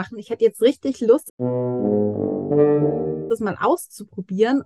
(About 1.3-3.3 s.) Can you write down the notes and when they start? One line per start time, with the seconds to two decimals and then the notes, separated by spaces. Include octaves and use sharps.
1.40 B2
1.79 G#2
2.14 G1
2.50 D3
2.80 D#2